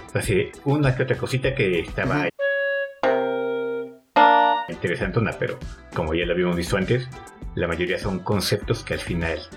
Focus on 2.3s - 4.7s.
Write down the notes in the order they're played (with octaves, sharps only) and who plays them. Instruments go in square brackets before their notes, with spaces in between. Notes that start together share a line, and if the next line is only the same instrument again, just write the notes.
[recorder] C#5
[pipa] C3 [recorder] A#4
[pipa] A#3 D4 [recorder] A#5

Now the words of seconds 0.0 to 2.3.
Así, una que otra cosita que estaba Ujú.